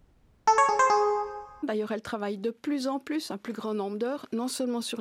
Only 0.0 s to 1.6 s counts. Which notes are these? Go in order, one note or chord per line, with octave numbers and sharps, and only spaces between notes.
A4
C#5
G#4
C5
G#4